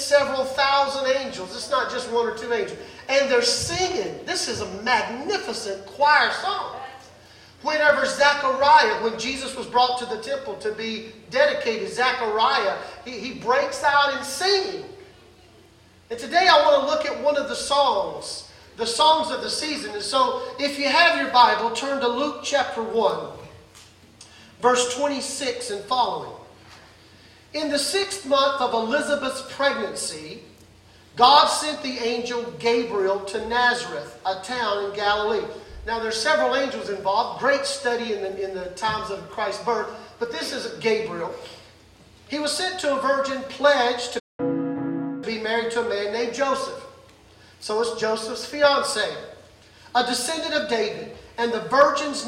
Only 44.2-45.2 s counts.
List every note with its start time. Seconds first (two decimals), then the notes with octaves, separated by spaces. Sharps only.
44.39 C#3 E3 B3
44.76 C#3 E3 B3